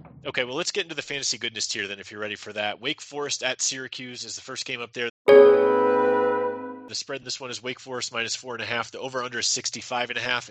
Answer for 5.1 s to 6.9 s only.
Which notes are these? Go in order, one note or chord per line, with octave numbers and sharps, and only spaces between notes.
G#2 A#3 C4 G#4 B4 C#5